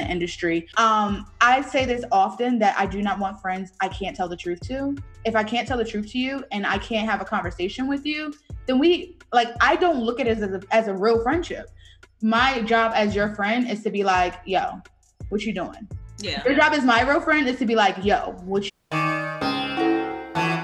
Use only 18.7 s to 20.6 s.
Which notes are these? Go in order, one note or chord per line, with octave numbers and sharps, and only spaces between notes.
D#3 D5 G#5 D6
C#2 C4 D#5
E4 F#4 A4 A#5
F2 E3 F#5 A5